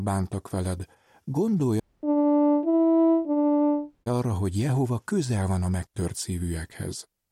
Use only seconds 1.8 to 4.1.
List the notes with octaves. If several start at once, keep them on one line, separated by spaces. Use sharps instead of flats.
D4
E4
D4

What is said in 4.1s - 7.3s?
arra, hogy Jehova közel van a megtört szívűekhez.